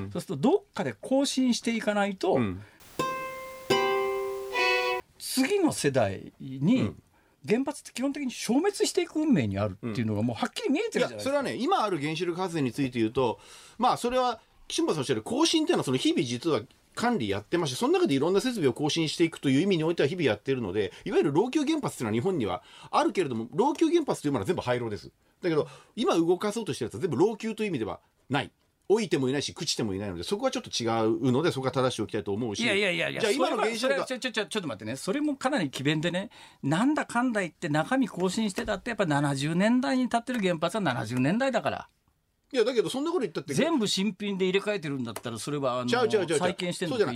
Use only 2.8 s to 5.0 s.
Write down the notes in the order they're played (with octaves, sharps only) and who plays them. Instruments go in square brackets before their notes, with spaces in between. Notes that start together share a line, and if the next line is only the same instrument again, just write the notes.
[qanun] C5
G4 C5 B5
[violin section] F#4 B4